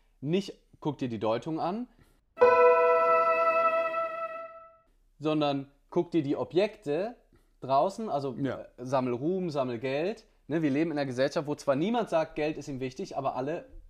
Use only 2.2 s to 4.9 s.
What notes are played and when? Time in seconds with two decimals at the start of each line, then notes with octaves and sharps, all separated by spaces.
2.41 B4 E5